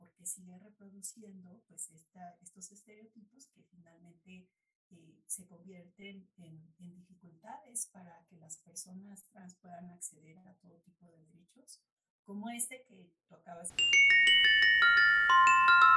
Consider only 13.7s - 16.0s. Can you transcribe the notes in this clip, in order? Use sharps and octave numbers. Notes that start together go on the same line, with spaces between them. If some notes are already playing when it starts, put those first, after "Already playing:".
F7
C#7
A#6
F#7
A6
A#6
F6
A6
C6
E7
F6
E6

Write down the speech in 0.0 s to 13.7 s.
porque sigue reproduciendo pues esta, estos estereotipos que finalmente eh, se convierten en, en dificultades para que las personas trans puedan acceder a todo tipo de derechos como este que tú acabas